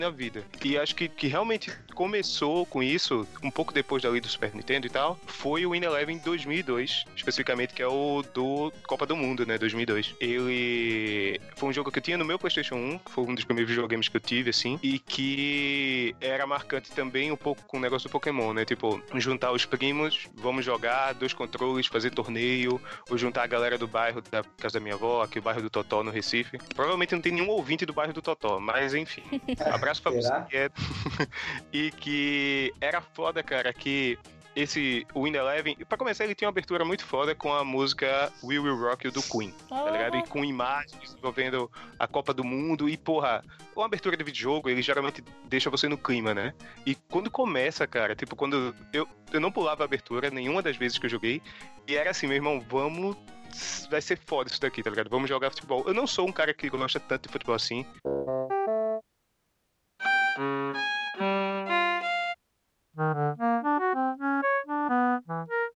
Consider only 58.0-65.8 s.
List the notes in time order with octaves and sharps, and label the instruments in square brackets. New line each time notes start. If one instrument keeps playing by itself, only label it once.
[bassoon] C#2
C3
G4
A3
[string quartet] G5
C#3
G#5
G3
F4
F5
[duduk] D#3
D3
A#3
D4
F#4
C4
C#4
C#5
D4
B3
E3
A#4